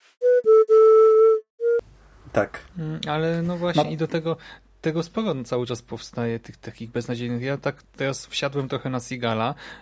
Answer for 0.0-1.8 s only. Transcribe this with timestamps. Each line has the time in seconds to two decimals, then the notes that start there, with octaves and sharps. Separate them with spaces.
0.22 B4
0.45 A4
0.69 A4
1.61 A#4